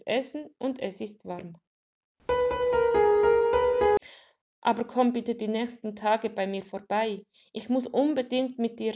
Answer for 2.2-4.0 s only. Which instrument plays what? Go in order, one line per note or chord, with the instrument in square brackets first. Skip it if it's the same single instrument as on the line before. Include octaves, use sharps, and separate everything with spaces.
[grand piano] B4
B4
A#4
G#4
A#4
B4
G#4